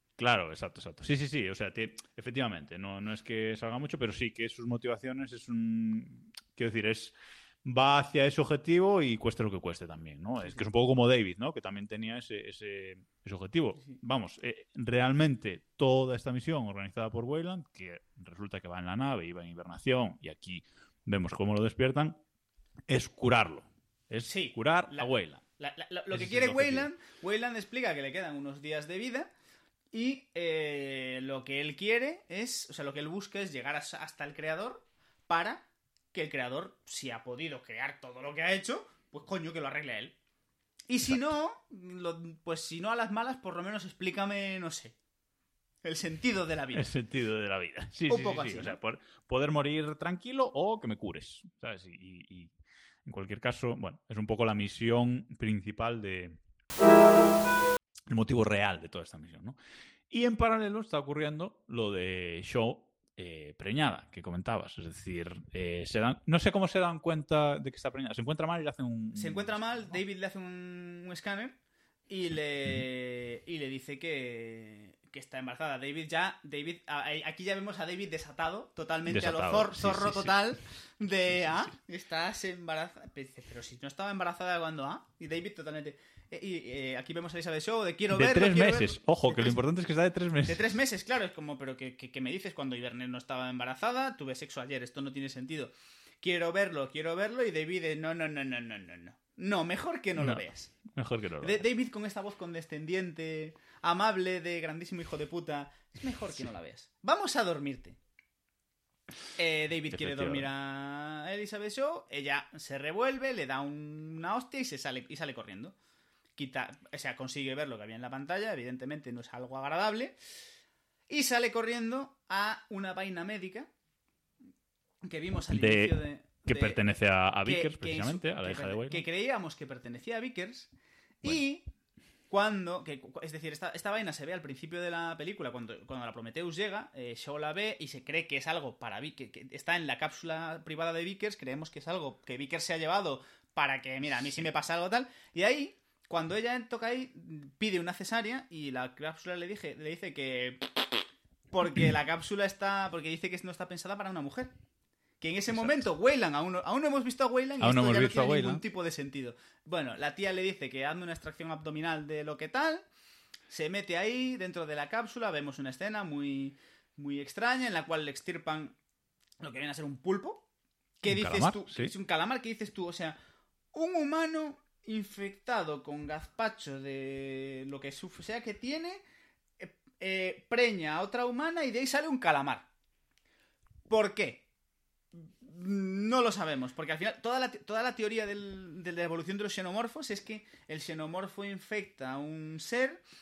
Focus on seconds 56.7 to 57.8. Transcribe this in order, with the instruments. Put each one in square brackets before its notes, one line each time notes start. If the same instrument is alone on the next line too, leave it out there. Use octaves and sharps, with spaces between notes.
[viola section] F3 G#3 E4 G4 A#4 E5
B4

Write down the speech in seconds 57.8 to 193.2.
El motivo real de toda esta misión, ¿no? Y en paralelo está ocurriendo lo de Shaw eh, preñada, que comentabas. Es decir, eh, se dan, no sé cómo se dan cuenta de que está preñada. Se encuentra mal y le hacen un. Se encuentra mal. David le hace un, un escáner y le, y le dice que, que está embarazada. David ya, David, aquí ya vemos a David desatado, totalmente a lo zor- zorro sí, sí. total de, ah, estás embarazada. Pero si no estaba embarazada cuando, ah, y David totalmente. eh, y eh, aquí vemos a Elizabeth Shaw de quiero De tres meses. Ojo, De que lo importante es que está de tres meses. de tres meses, claro, es como, pero ¿qué, qué- qué me dices cuando Iverne no estaba embarazada? Tuve sexo ayer, esto no tiene sentido. Quiero verlo, quiero verlo, y David, no, no, no, no, no, no, no. No, mejor que no, lo No. veas. Mejor que no lo veas. David con esta voz condescendiente, amable, de grandísimo hijo de puta, es mejor que no la veas. Vamos a dormirte. Eh, David quiere dormir a Elizabeth Shaw, ella se revuelve, le da un- una hostia y se sale y sale corriendo. Quita, o sea, consigue ver lo que había en la pantalla, evidentemente no es algo agradable, y sale corriendo a una vaina médica que vimos al De- inicio de que de- pertenece a, a que- Vickers, que precisamente, en su- a la que hija de Wayne. Que creíamos que pertenecía a Vickers. Y cuando. Que, cu- es decir, esta, esta vaina se ve al principio de la película, cuando, cuando la Prometheus llega, eh, Shaw la ve y se cree que es algo para Vickers. Que, que está en la cápsula privada de Vickers, creemos que es algo que Vickers se ha llevado para que, mira, a mí si me pasa algo tal. Y ahí. Cuando ella toca ahí, pide una cesárea y la cápsula le, dije, le dice que. Porque la cápsula está. Porque dice que no está pensada para una mujer. Que en ese momento Weyland, aún, no- aún no hemos visto a Weyland y Aún no esto hemos ya no a tiene ningún tipo de sentido. Bueno, la tía le dice que hazme una extracción abdominal de lo que tal, se mete ahí dentro de la cápsula, vemos una escena muy, muy extraña en la cual le extirpan lo que viene a ser un pulpo. ¿Qué Un dices calamar, tú? sí. Es un calamar, ¿qué dices tú? O sea, un humano infectado con gazpacho de lo que sea que tiene, eh, eh, preña a otra humana y de ahí sale un calamar. ¿Por qué? No lo sabemos, porque al final toda la, toda la teoría del- de la evolución de los xenomorfos es que el xenomorfo infecta a un ser,